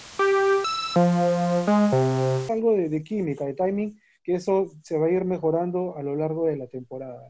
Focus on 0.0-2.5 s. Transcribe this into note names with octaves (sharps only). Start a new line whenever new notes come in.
G4
E6
F3
G#3
C3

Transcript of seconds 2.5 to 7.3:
algo de, química, de timing, que eso se va a ir mejorando a lo largo de la temporada.